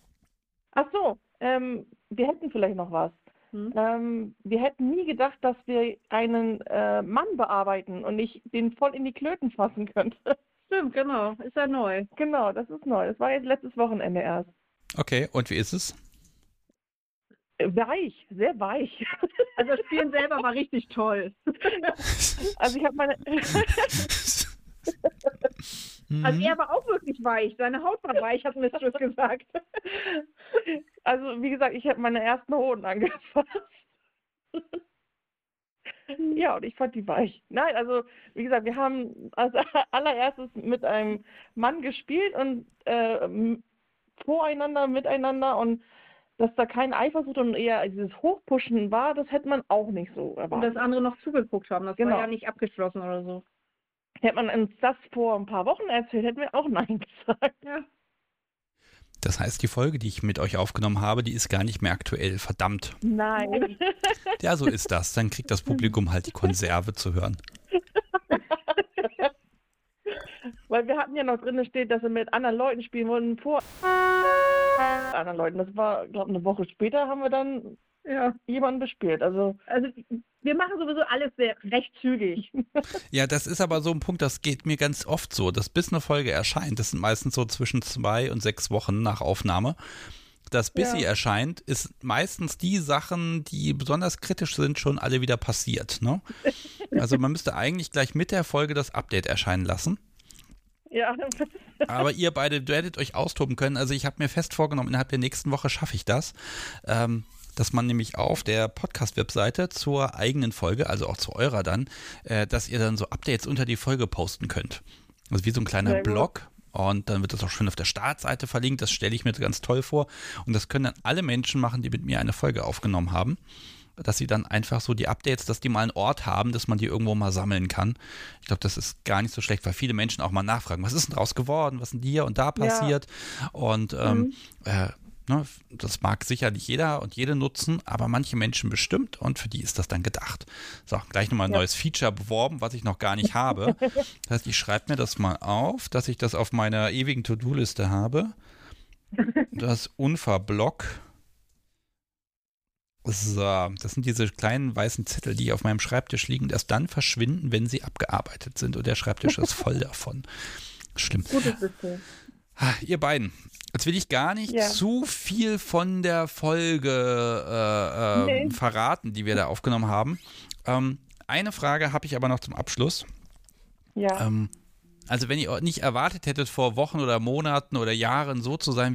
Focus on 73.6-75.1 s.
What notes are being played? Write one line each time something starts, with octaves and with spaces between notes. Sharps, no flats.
F#4
C#5
C4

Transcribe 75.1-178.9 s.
anderen Leuten. Das war, glaube ich, eine Woche später haben wir dann ja. jemanden bespielt. Also, also wir machen sowieso alles sehr recht zügig. Ja, das ist aber so ein Punkt, das geht mir ganz oft so, dass bis eine Folge erscheint, das sind meistens so zwischen zwei und sechs Wochen nach Aufnahme. Das bis ja. sie erscheint, ist meistens die Sachen, die besonders kritisch sind, schon alle wieder passiert. Ne? Also man müsste eigentlich gleich mit der Folge das Update erscheinen lassen. Ja. Aber ihr beide werdet euch austoben können. Also ich habe mir fest vorgenommen, innerhalb der nächsten Woche schaffe ich das. Ähm, dass man nämlich auf der Podcast-Webseite zur eigenen Folge, also auch zu eurer dann, äh, dass ihr dann so Updates unter die Folge posten könnt. Also wie so ein kleiner Blog. Und dann wird das auch schön auf der Startseite verlinkt. Das stelle ich mir ganz toll vor. Und das können dann alle Menschen machen, die mit mir eine Folge aufgenommen haben dass sie dann einfach so die Updates, dass die mal einen Ort haben, dass man die irgendwo mal sammeln kann. Ich glaube, das ist gar nicht so schlecht, weil viele Menschen auch mal nachfragen, was ist denn draus geworden, was ist denn hier und da passiert? Ja. Und ähm, mhm. äh, ne, das mag sicherlich jeder und jede nutzen, aber manche Menschen bestimmt und für die ist das dann gedacht. So, gleich nochmal ein ja. neues Feature beworben, was ich noch gar nicht habe. das heißt, ich schreibe mir das mal auf, dass ich das auf meiner ewigen To-Do-Liste habe. Das Unfablock so, das sind diese kleinen weißen Zettel, die auf meinem Schreibtisch liegen erst dann verschwinden, wenn sie abgearbeitet sind und der Schreibtisch ist voll davon. Schlimm. Gutes System. Ah, Ihr beiden, jetzt will ich gar nicht Ja. zu viel von der Folge äh, äh, Nee. verraten, die wir da aufgenommen haben. Ähm, eine Frage habe ich aber noch zum Abschluss. Ja. Ähm, also wenn ihr nicht erwartet hättet, vor Wochen oder Monaten oder Jahren so zu sein,